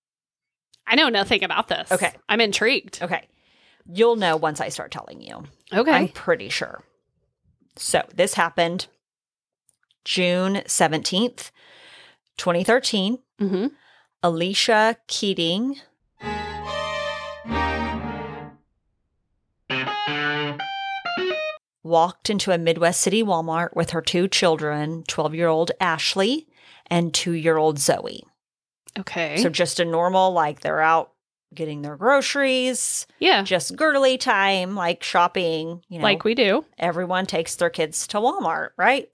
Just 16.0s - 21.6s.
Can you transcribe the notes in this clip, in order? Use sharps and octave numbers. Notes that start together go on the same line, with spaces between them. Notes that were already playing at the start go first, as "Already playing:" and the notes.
D#2 G#3 G#4 A5 B6
D5 D#5 A5 C6
D#2 A#3 C#4 D#4 G4 G5
D3 G#3 A#3
C3
G#4
D3
G5
F5
F#4
D#5